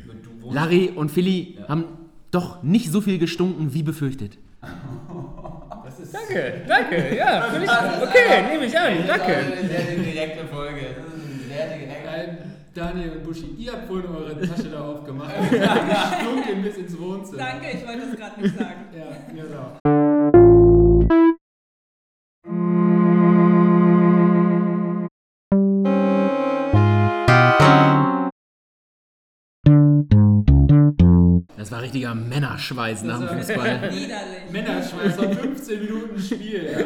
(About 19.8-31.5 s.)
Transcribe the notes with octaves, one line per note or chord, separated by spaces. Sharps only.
D3
A1 F4
E4
F3 G#3
G3
D#3 C4 C#4
G#2 G#3 F4
B2 E4 F4 G4 D#5 F#5
D3 F#3 C4 C#4
D3
G#2
C#2
D3
F2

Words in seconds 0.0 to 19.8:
Du wohnst Larry und Philly Ja. haben doch nicht so viel gestunken wie befürchtet. Das ist Danke, danke, ja. Ich, okay, nehme ich an, danke. eine sehr direkte Folge. Das ist eine sehr direkte Äh, Daniel und Buschi, ihr habt vorhin eure Tasche da aufgemacht. Gestunken bis ins Wohnzimmer. Danke, ich wollte es gerade nicht sagen. Ja, genau.